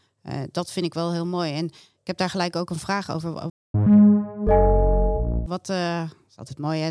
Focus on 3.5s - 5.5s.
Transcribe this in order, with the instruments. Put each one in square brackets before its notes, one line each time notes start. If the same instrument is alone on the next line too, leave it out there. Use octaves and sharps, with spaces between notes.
[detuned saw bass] G#2
G#3
[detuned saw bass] F#1 [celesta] A4 D#5 G#5
[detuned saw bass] A#1